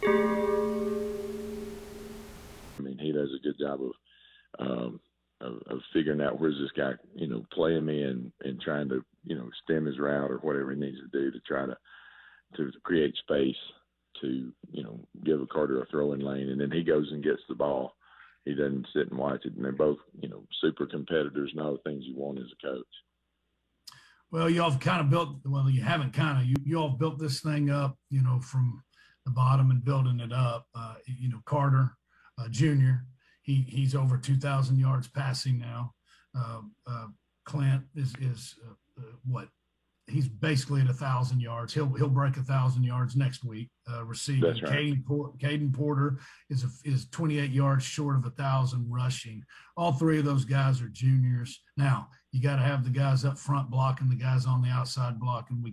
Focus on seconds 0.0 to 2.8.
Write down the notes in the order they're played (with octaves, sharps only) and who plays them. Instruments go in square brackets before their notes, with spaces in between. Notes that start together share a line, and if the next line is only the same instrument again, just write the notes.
[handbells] A3 G4 G#4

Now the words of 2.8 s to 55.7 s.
mean, he does a good job of um, of, of figuring out where's this guy, you know, playing me and and trying to, you know, stem his route or whatever he needs to do to try to to create space to, you know, give a Carter a throwing lane, and then he goes and gets the ball. He doesn't sit and watch it, and they're both, you know, super competitors and all the things you want as a coach. Well, y'all have kind of built. Well, you haven't kind of. You you all built this thing up, you know, from the bottom and building it up. Uh, you know, Carter uh, Jr. He he's over two thousand yards passing now. Uh, uh Clint is is uh, uh, what he's basically at a thousand yards. He'll he'll break a thousand yards next week uh, receiving. That's right. Caden, Por- Caden Porter is a, is 28 yards short of a thousand rushing. All three of those guys are juniors. Now you got to have the guys up front blocking, the guys on the outside blocking. We